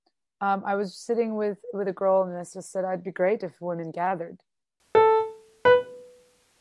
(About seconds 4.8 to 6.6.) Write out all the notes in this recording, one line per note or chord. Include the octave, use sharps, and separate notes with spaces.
A4
B4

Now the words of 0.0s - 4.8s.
um, I was sitting with with a girl and I just said I'd be great if women gathered,